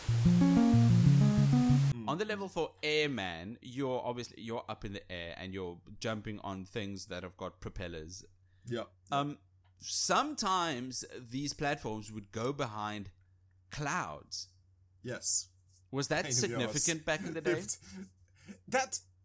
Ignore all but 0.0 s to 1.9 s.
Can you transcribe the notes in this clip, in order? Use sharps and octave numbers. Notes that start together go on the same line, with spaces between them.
A#2
F3
C#4
A#3
A#2
F3
C#3
G#3
C#3
B3
C#3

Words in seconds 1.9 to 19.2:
On the level for Airman, you're obviously you're up in the air and you're jumping on things that have got propellers. Yeah, Um, sometimes these platforms would go behind clouds. yes. Was that Pain in the significant back in the day? That